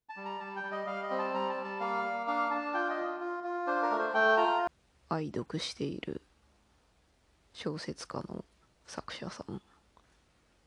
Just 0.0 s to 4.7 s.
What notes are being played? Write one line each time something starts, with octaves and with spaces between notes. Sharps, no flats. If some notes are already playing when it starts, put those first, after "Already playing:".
A5
G3
A#5
G3 A5
G5
G3
D#5
G3 F5
D#5
C4
A5
G3 A#5
A5
G3
A5
A#3 F5
A#3
D4 F5
D4 A5
F4 G5
D#5
F4
F4
F4
D4 C5
A#4
A3
C5
A3 G5
F4 A#5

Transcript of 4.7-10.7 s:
愛読している小説家の作者さん